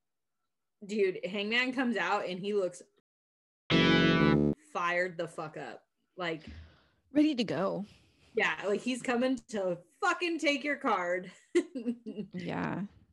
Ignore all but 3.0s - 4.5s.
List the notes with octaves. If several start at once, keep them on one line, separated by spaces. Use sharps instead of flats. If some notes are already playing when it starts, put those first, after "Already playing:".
F#1 E3
D2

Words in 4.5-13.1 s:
fired the fuck up. Like, Ready to go. yeah, like he's coming to fucking take your card. Yeah.